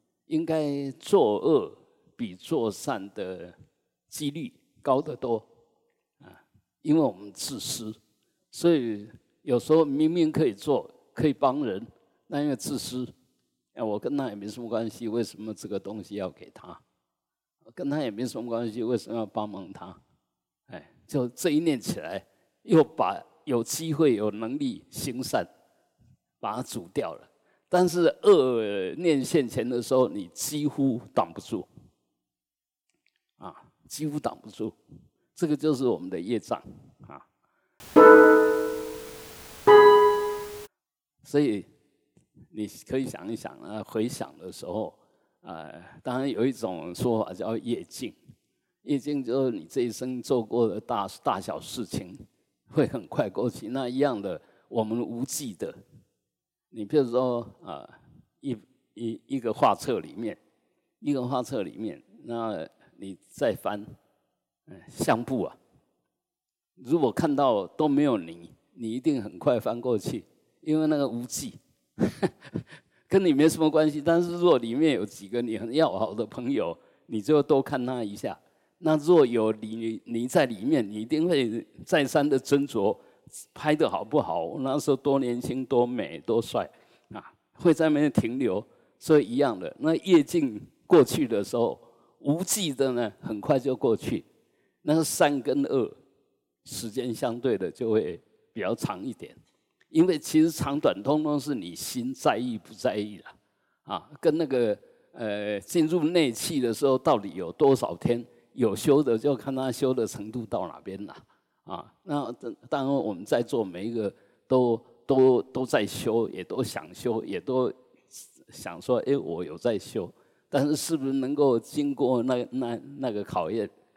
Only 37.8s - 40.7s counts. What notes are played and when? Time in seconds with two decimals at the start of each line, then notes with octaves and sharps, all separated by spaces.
37.96 D#4 A4 B4
39.67 G#4 B5